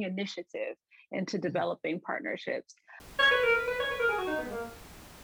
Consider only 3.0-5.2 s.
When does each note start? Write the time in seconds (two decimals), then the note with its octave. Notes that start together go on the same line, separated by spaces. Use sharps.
3.19 C#5
3.31 B4
3.43 A#4
3.55 B4
3.68 B4
3.80 C#5
3.91 B4
4.00 A#4
4.09 G#4
4.18 F#4
4.27 D#4
4.38 B3
4.46 G#3
4.51 A#3